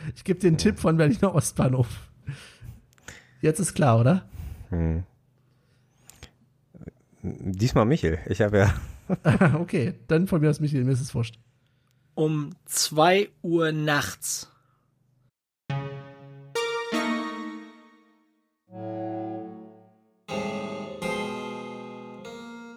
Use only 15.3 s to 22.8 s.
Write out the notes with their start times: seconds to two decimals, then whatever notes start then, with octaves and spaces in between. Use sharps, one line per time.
15.70 C#3
16.55 A#4 A#5 D6
16.92 A3 A#3 D#4 C#6 A#6
18.69 A2 F#3
20.29 D#2 A2 C3 G3 G#3
21.02 B2 F3 G#3 G5 C6
22.25 A#3